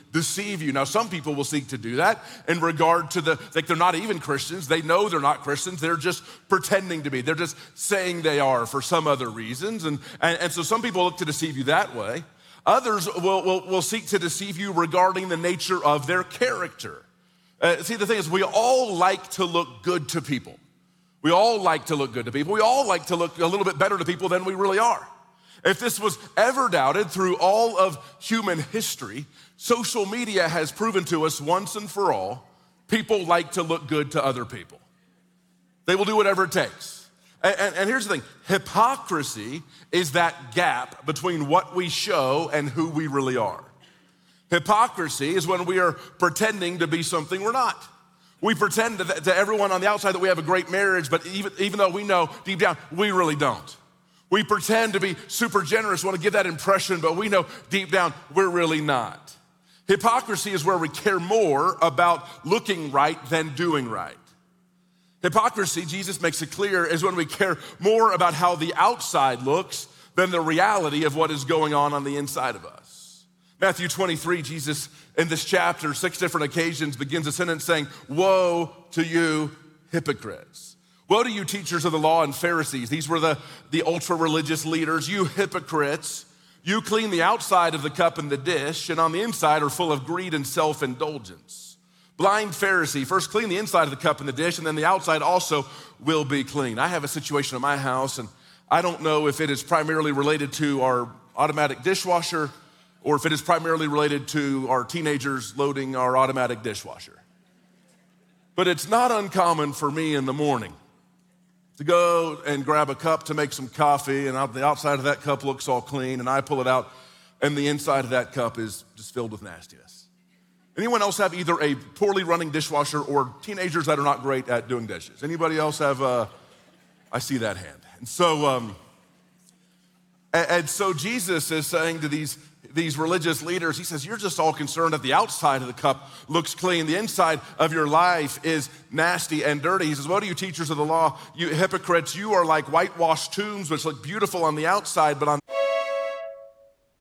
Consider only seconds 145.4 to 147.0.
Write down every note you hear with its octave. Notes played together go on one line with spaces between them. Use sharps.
C#5 E5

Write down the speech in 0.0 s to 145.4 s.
deceive you. Now, some people will seek to do that in regard to the, like they're not even Christians. They know they're not Christians. They're just pretending to be. They're just saying they are for some other reasons. And, and, and so some people look to deceive you that way. Others will, will, will seek to deceive you regarding the nature of their character. Uh, see, the thing is, we all like to look good to people. We all like to look good to people. We all like to look a little bit better to people than we really are. If this was ever doubted through all of human history, social media has proven to us once and for all people like to look good to other people. They will do whatever it takes. And, and, and, here's the thing hypocrisy is that gap between what we show and who we really are. Hypocrisy is when we are pretending to be something we're not. We pretend to, to, everyone on the outside that we have a great marriage, but even, even though we know deep down we really don't. We pretend to be super generous, want to give that impression, but we know deep down we're really not. Hypocrisy is where we care more about looking right than doing right. Hypocrisy, Jesus makes it clear, is when we care more about how the outside looks than the reality of what is going on on the inside of us. Matthew 23, Jesus in this chapter, six different occasions, begins a sentence saying, Woe to you, hypocrites. Woe to you, teachers of the law and Pharisees. These were the, the ultra religious leaders. You hypocrites. You clean the outside of the cup and the dish, and on the inside are full of greed and self indulgence. Blind Pharisee, first clean the inside of the cup and the dish, and then the outside also will be clean. I have a situation in my house, and I don't know if it is primarily related to our automatic dishwasher or if it is primarily related to our teenagers loading our automatic dishwasher. But it's not uncommon for me in the morning to go and grab a cup to make some coffee, and the outside of that cup looks all clean, and I pull it out, and the inside of that cup is just filled with nastiness. Anyone else have either a poorly running dishwasher or teenagers that are not great at doing dishes? Anybody else have? Uh, I see that hand. And so, um, and, so Jesus is saying to these these religious leaders, he says, You're just all concerned that the outside of the cup looks clean. The inside of your life is nasty and dirty. He says, What are you teachers of the law? You hypocrites, you are like whitewashed tombs, which look beautiful on the outside, but on